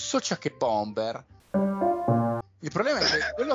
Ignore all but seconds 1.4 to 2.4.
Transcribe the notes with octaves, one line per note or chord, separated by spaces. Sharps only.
G3
F4
A#2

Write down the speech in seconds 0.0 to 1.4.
Socia che bomber.